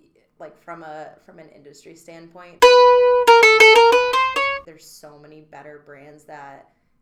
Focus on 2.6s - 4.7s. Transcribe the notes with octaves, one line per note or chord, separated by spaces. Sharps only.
B4
A#4
A4
A4
A#4
B4
C5
C#5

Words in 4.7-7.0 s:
there's so many better brands that